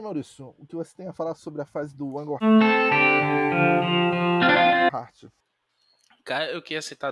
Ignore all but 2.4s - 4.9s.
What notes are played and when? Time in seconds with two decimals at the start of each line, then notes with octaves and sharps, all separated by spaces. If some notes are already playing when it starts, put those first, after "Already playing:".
Already playing: A3
2.61 C4 A4
2.91 D3 G4
3.22 D3
3.52 F3
3.82 F3
4.13 F3
4.42 C4 F4
4.49 D4
4.57 F4
4.72 C4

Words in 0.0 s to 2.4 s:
Maurício, o que você tem a falar sobre a fase do Angle